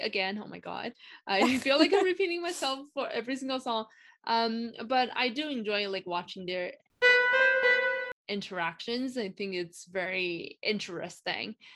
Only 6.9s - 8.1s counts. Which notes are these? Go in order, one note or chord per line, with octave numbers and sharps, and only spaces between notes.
B4
C5
B4